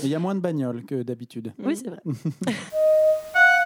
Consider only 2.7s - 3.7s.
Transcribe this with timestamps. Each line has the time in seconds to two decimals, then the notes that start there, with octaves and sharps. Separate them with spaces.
2.73 D#5
3.35 F5 F#5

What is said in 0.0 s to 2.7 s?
Il y a moins de bagnoles que d'habitude. Oui, c'est vrai.